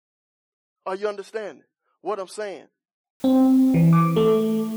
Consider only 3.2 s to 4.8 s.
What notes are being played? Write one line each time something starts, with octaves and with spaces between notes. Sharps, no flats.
C4
E3
D6
A3